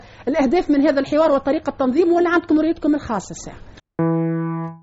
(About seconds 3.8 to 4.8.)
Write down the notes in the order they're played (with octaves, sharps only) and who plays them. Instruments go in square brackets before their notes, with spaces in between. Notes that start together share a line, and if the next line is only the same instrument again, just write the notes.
[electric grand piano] E3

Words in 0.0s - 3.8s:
الأهداف من هذا الحوار وطريقة التنظيم ولا عندكم رؤيتكم الخاصة الساعة